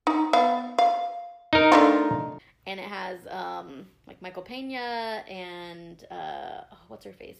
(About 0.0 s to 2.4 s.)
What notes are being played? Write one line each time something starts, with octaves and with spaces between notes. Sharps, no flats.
D#4
B3 F5
F5
D#4 A#4
A3 D4 F4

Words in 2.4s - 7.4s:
and it has um like Michael Pena and uh oh, what's her face?